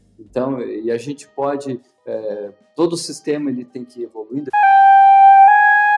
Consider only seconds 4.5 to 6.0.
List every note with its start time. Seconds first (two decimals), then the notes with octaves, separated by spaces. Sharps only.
4.53 G#5
4.63 G5
5.48 G#5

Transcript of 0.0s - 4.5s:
Então, e a gente pode, é, todo o sistema ele tem que ir evoluindo.